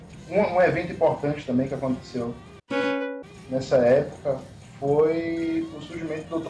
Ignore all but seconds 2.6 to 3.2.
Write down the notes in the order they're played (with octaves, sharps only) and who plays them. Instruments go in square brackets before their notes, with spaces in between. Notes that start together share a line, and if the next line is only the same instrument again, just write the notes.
[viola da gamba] C#4 [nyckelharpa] B4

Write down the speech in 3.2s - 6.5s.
nessa época foi o surgimento do Dr.